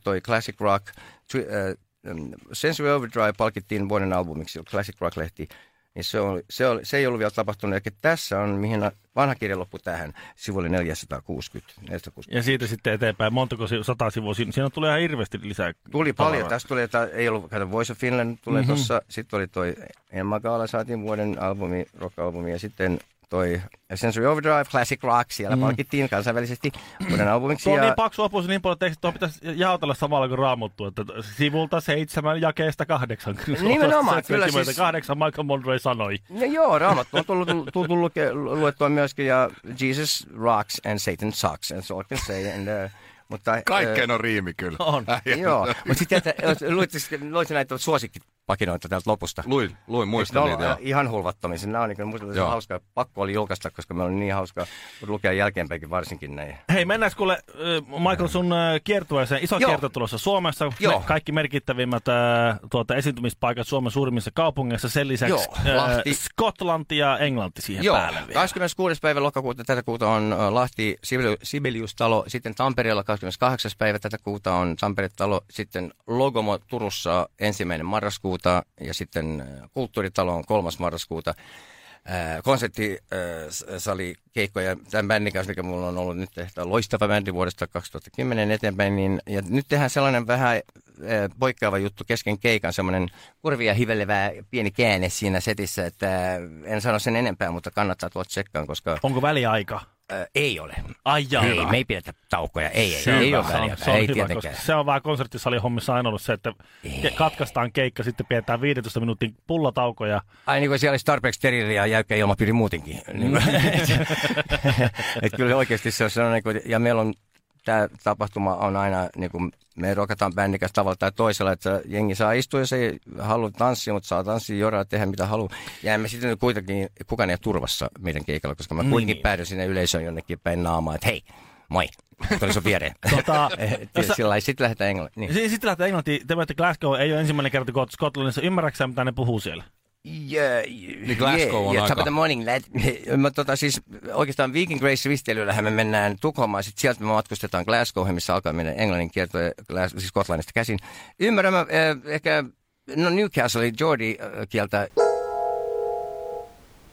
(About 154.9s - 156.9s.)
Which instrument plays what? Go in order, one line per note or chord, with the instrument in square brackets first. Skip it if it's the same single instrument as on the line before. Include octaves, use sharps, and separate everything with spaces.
[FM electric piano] G#4 A#4 B4 E5 F5 G#5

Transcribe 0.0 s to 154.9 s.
toi Classic Rock, tri, äh, um, Sensory Overdrive palkittiin vuoden albumiksi, Classic Rock-lehti, niin se, oli, se, oli, se ei ollut vielä tapahtunut, eikä tässä on, mihin vanha kirja loppui tähän, sivulle 460, 460. Ja siitä sitten eteenpäin. Montako sata sivua? Siinä, tulee ihan hirveästi lisää. Tuli tavaraa. paljon. Tästä tuli, että ei ollut, kato, Voice of Finland tulee mm-hmm. tuossa. Sitten oli toi Emma Gaala saatiin vuoden albumi, rock-albumi. Ja sitten toi Sensory Overdrive, Classic Rock, siellä mm. palkittiin kansainvälisesti vuoden albumiksi. Tuo on ja, niin paksu opus niin paljon tekstiä, tuohon pitäisi jaotella samalla kuin raamuttu, että sivulta seitsemän jakeesta kahdeksan. Nimenomaan, kyllä siis- Kahdeksan Michael Monroe sanoi. ja joo, Raamattu on tullut, tullut, tullut luettua myöskin. Ja Jesus rocks and Satan sucks. And so I can say. And, uh, mutta, Kaikkeen on riimi kyllä. On. äh, Joo, mutta sitten että luitko näitä suosikkipakinoita täältä lopusta? Luin, luin muistan niitä. joo. ihan hulvattomia. Nämä on niin, musta se Joo. on hauskaa. Pakko oli julkaista, koska me oli niin hauskaa lukea jälkeenpäinkin varsinkin näin. Hei, mennään kuule, äh, Michael, sun äh, kiertueeseen. Iso Joo. kierto tulossa Suomessa. Joo. Me, kaikki merkittävimmät äh, tuota, esiintymispaikat Suomen suurimmissa kaupungeissa. Sen lisäksi Joo, äh, Lahti. Skotlanti ja Englanti siihen Joo, päälle vielä. 26. päivä lokakuuta tätä kuuta on Lahti Sibelius- Sibelius-talo, sitten Tampereella 28. päivä tätä kuuta on Tampere-talo, sitten Logomo Turussa ensimmäinen marraskuuta ja sitten ö, Kulttuuritalo on kolmas marraskuuta. Äh, konserttisali keikkoja tämän bändin kanssa, mikä mulla on ollut nyt tehtävä loistava bändi vuodesta 2010 eteenpäin, niin, ja nyt tehdään sellainen vähän äh, poikkeava juttu kesken keikan, semmoinen kurvia hivelevää pieni käänne siinä setissä, että äh, en sano sen enempää, mutta kannattaa tuoda tsekkaan, koska Onko väliaika? Äh, ei ole. Ai jaa. Ei, me ei pidetä taukoja. Ei, ei, ei ole Se on- väliä. Se on ei hyvä, tietenkään. koska se on vähän konserttisalihommissa aina ollut se, että ke- katkaistaan keikka, sitten pidetään 15 minuutin pullatauko ja Ai niin kuin siellä olisi tarpeeksi steriili ja jäykkä ilmapiiri muutenkin. Niin kuin, et kyllä oikeasti se on sellainen, ja meillä on tämä tapahtuma on aina, niin kuin, me rokataan bändikäs tavalla tai toisella, että jengi saa istua, jos ei halua tanssia, mutta saa tanssia, joraa, tehdä mitä haluaa. Ja emme sitten kuitenkin, kukaan ei ole turvassa meidän keikalla, koska mä kuitenkin Niin. päädyin sinne yleisöön jonnekin päin naamaa, että hei, moi, tuli sun viereen. Tota, Tota, Sillä sitten lähdetään Englantiin. Niin. Si- Sitten lähtee Englantiin. Te Glasgow, ei ole ensimmäinen kerta, kun olet Skotlannissa. Ymmärrätkö mitä ne puhuu siellä? Yeah, Niin Glasgow on yeah, aika- morning, lad. Mä, tota, siis, oikeastaan Viking Grace risteilyllähän me mennään Tukholmaan, sitten sieltä me matkustetaan Glasgowhin, missä alkaa meidän englannin kierto, Glas- siis Skotlannista käsin. Ymmärrän mä eh, ehkä, no Newcastle, Geordie eh, kieltä